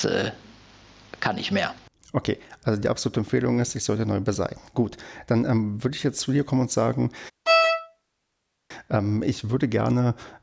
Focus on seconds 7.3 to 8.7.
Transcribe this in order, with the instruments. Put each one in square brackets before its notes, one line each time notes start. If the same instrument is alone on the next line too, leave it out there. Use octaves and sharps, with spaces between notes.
[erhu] E5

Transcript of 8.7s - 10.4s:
ähm, ich würde gerne